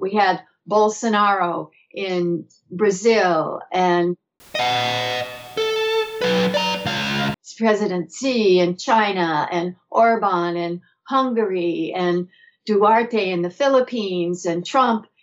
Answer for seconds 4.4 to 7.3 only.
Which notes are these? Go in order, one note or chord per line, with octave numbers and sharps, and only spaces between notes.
D#5 F#5
A4
F#3 B4
D5 A#5
C#2 F5